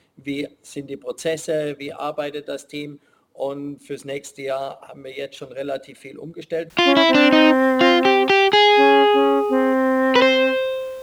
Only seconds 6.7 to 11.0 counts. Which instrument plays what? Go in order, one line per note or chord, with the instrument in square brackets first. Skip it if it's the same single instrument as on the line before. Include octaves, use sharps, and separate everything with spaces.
[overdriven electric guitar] F4
[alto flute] C#4
[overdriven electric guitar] E4
[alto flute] C4
[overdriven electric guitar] D4
D#4
F4
G4
G4
G#4
[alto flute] C#4
C#4
C4
[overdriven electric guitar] B4
C5